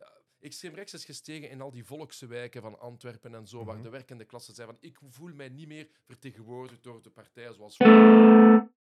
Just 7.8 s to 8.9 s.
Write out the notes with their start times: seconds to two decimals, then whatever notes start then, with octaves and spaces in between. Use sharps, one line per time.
7.81 A3 B3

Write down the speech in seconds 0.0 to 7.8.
Extreem rechts is gestegen in al die volkse wijken van Antwerpen en zo, waar Mhm. de werkende klasse zijn van ik voel mij niet meer vertegenwoordigd door de partijen zoals